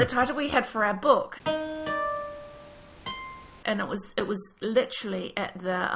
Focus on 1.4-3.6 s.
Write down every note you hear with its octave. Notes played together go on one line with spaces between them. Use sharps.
D#4
D5
C6